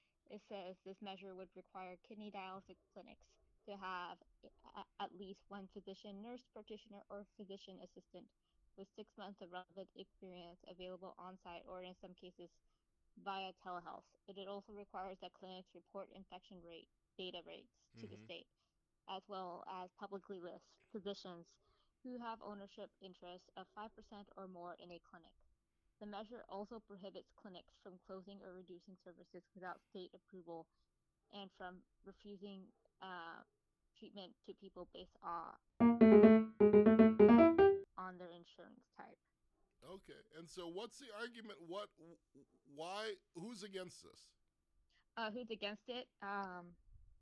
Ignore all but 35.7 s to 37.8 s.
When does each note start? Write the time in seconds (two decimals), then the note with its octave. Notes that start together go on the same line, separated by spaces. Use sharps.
35.80 A#3
36.01 A3
36.12 G#3
36.23 A3
36.60 G#3
36.73 G#3
36.86 A3
36.99 A3
37.19 G#3
37.28 A#3
37.38 E4
37.58 G4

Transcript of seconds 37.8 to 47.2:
on their insurance type. Okay. And so what's the argument? What, why, who's against this? Uh, who's against it? Um,